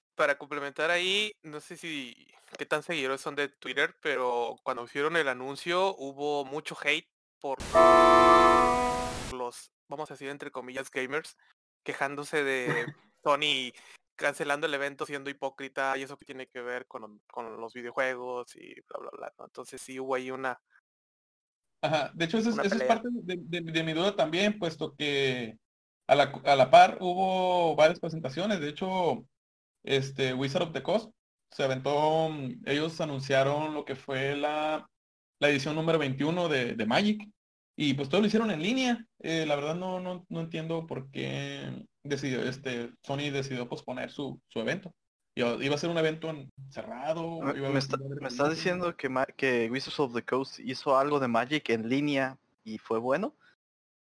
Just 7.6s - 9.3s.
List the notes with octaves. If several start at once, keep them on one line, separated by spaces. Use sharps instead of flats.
B3 E4 F4 A4 E5 D6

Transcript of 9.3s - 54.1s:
los, vamos a decir entre comillas, gamers, quejándose de Sony cancelando el evento siendo hipócrita y eso que tiene que ver con, con los videojuegos y bla, bla, bla. ¿no? Entonces sí hubo ahí una... Ajá, de hecho eso es, eso parte de, de- de mi duda también, puesto que a la, a la par hubo varias presentaciones. De hecho, este Wizard of the Coast se aventó, ellos anunciaron lo que fue la, la edición número 21 de, de Magic. Y pues todo lo hicieron en línea. Eh, la verdad no, no, no entiendo por qué decidió, este, Sony decidió posponer su, su evento. Iba a ser un evento en- cerrado. Me, iba a me está- me estás diciendo que, que Wizards of the Coast hizo algo de Magic en línea y fue bueno?